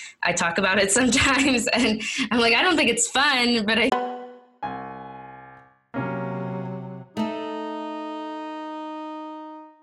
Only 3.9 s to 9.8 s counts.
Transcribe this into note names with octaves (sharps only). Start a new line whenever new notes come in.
B3
C2 G#5
C3 F#3 A#3 C#4
A3 D#4 A4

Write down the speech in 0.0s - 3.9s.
I talk about it sometimes and I'm like, I don't think it's fun, but I